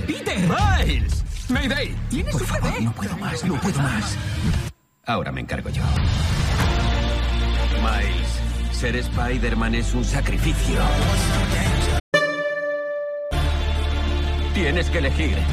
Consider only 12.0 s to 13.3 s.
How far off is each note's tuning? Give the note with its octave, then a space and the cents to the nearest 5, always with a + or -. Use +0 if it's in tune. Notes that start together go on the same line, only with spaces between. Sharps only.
D5 -10